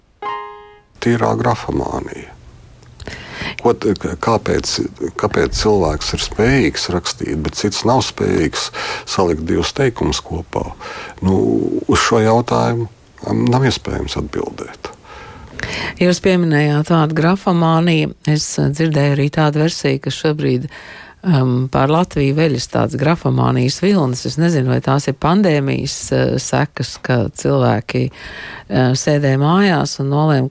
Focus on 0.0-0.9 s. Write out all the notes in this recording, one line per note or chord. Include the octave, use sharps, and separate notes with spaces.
G#4 A#5 C6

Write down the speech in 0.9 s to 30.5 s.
tīrā grafomānija. Ko, kāpēc, kāpēc cilvēks ir spējīgs rakstīt, bet cits nav spējīgs salikt divus teikumus kopā? Nu, uz šo jautājumu nav iespējams atbildēt. Jūs pieminējāt vārdu grafomānija. Es uh, dzirdēju arī tādu versiju, ka šobrīd um, pār Latviju veļas tāds grafomānijas vilnis. Es nezinu, vai tās ir pandēmijas uh, sekas, ka cilvēki uh, sēdēja mājās un nolēma,